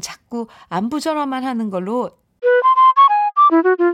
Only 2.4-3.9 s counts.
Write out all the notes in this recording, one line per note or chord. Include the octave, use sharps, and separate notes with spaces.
B4
C6
C6
C#6
G#5
D6
E4
F#4
F4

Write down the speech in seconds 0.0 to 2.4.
자꾸 안부 전화만 하는 걸로